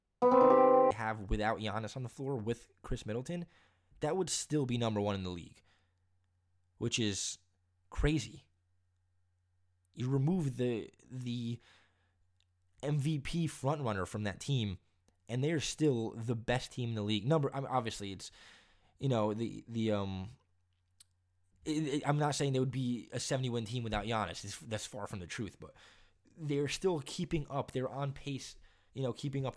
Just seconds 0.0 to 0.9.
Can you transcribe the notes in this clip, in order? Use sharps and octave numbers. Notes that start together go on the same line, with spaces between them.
B3
C4
D#3
G4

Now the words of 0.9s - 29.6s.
have without Giannis on the floor with Khris Middleton, that would still be number one in the league, which is crazy. You remove the the MVP frontrunner from that team, and they're still the best team in the league. Number, I mean, obviously, it's you know the the um it, it, I'm not saying they would be a 70 win team without Giannis. It's, that's far from the truth, but they're still keeping up. They're on pace, you know, keeping up